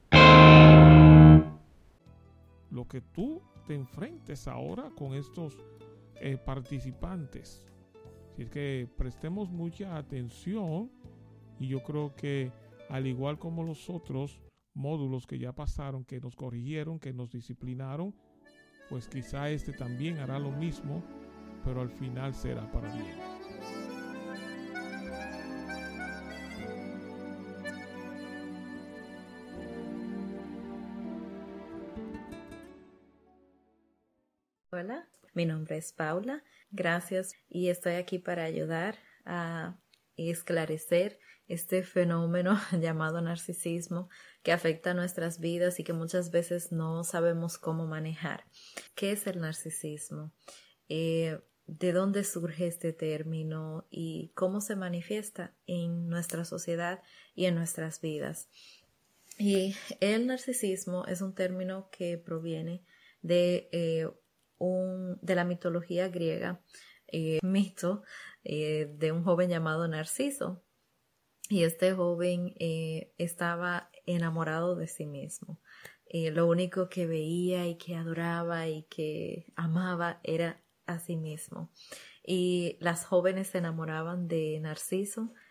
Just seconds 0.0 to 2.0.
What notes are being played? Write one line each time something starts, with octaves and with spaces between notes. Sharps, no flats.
D#2 C5